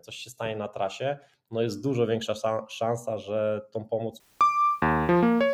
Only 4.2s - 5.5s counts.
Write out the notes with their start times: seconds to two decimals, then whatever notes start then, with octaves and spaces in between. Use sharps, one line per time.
4.41 D6
4.82 D#2
5.09 F3
5.23 A#3
5.41 C#5